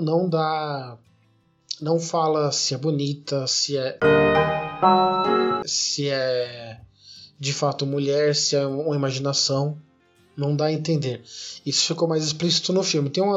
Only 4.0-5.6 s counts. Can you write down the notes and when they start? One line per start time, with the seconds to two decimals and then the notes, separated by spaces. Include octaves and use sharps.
4.02 D#1 D3 A#4 D#5 F#6
4.35 D#3 G5 G#5
4.83 F#3 G3 E6
5.24 A#3 F#4 G#4